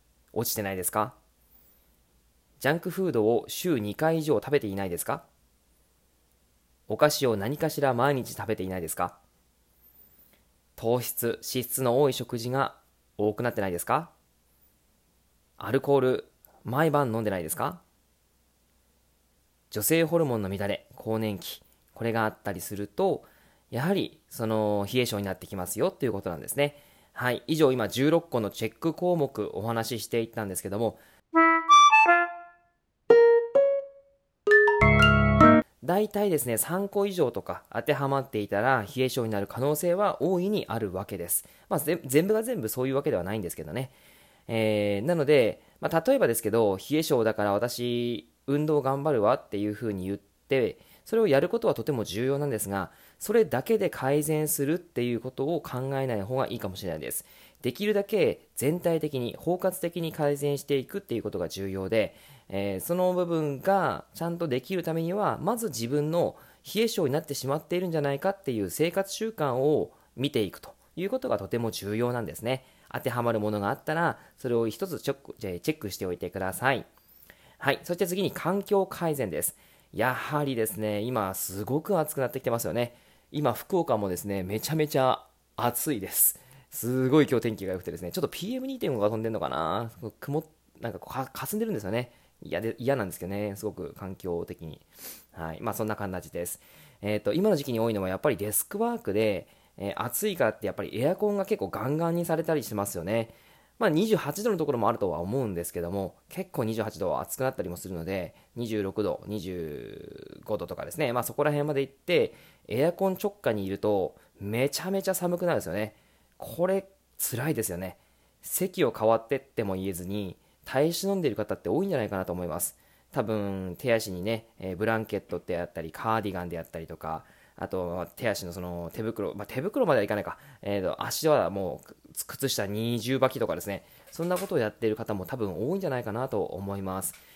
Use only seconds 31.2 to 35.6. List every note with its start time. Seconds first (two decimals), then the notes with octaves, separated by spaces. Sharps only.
31.33 E4
31.69 D6
31.91 A5
32.06 F4
33.10 A#4
33.55 C#5
34.47 G#4 A6
34.68 A#5
34.81 C#2 G#2 E5 C#6 C7
34.99 F6 F7
35.41 A#3 D#4 E6 G6